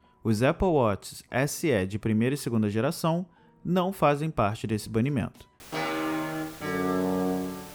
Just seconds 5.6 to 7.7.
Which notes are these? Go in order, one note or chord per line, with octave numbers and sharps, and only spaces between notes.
D#2 C3 D#3
F#2 D3